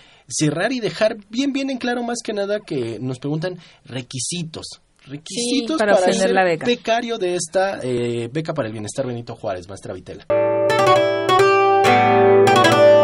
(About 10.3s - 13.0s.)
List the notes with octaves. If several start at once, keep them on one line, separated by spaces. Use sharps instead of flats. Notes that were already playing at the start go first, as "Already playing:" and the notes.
Already playing: A2 G3 D4
A4
G4
F#4
E4
F#4
G4
A2 G3 B3
G4
F#4
E4
D4